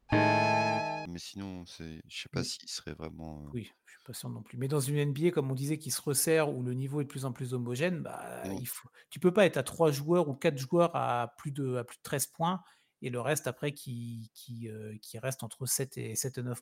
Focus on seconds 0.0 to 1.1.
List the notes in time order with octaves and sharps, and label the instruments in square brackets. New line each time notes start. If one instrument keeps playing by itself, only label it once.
[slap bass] A2 [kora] D#3 G#3 [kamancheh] E5 A5 [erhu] G#5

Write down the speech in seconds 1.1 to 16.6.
Mais sinon, c'est, je sais pas s'il serait vraiment. Euh oui, je suis pas sûr non plus. Mais dans une NBA, comme on disait, qui se resserre, où le niveau est de plus en plus homogène, bah, il faut... tu peux pas être à trois joueurs ou quatre joueurs à plus de, à plus de 13 points et le reste après qui, qui, euh, qui reste entre 7 et, 7 et 9